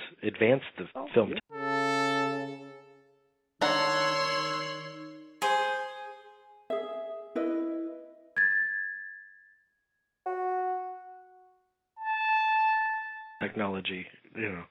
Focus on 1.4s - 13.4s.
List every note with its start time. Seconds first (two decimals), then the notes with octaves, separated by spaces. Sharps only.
1.52 C#3 A4
3.61 D#3 D4 C#5 F#5 A#5 C6 E6 F#6
5.42 G#4 C5
6.70 G#4 E5
7.35 E4 B4 D#5
8.37 G#6 A6
10.26 F#4
11.98 A5